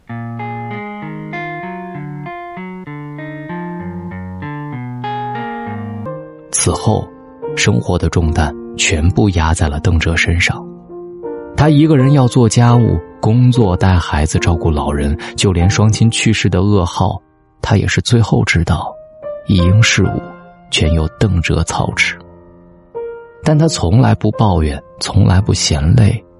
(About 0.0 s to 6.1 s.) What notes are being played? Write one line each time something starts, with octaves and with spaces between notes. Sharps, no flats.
A#2
G#4
G#3
D#3
F4
F#3
D3
F4
F#3
D3
D#4
F3
F#2
F#2
D3
B2
G#4
A#3
G#2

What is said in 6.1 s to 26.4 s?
此后，生活的重担全部压在了邓哲身上。他一个人要做家务、工作、带孩子、照顾老人，就连双亲去世的噩耗，他也是最后知道。一应事务全由邓哲操持，但他从来不抱怨，从来不嫌累，